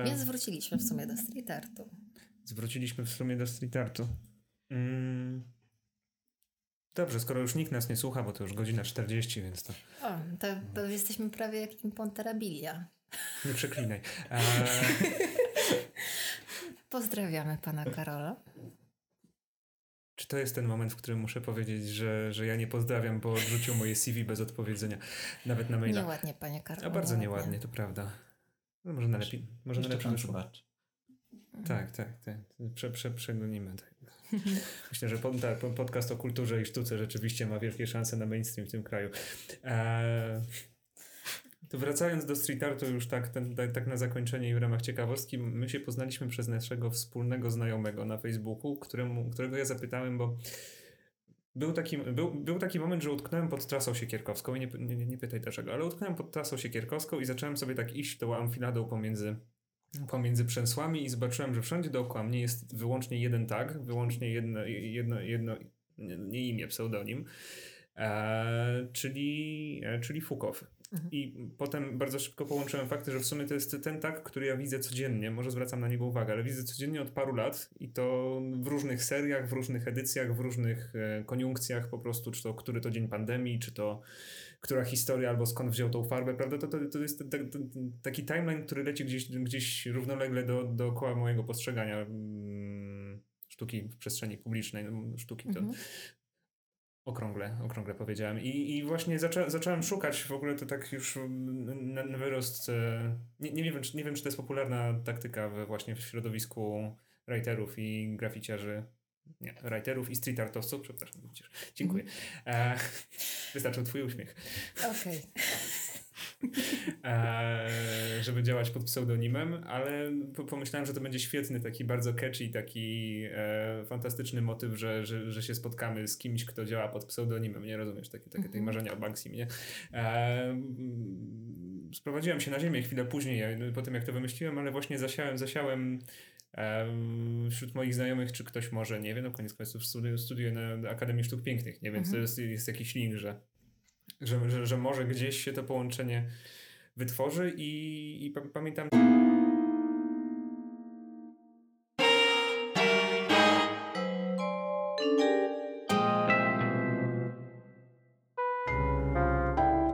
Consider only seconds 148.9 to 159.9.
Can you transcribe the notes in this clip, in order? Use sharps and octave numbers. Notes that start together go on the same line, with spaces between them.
A#3 B3 D#4 E4 G#4
B3 A#4 A#5
F#3 A#4 E5
G#2 G3 D#4 G#4 D#5
F#3 B4 C5 F#5 E6
C5 D5 G#5 C6
C#4 D4 A4
G4 G#4 A#4 D5 G5 G#5
A#2 F3 G#3 D#5 G5
C2 C5 E5
B2
B4
C2 C#3 C7
F3
D3 E4 G5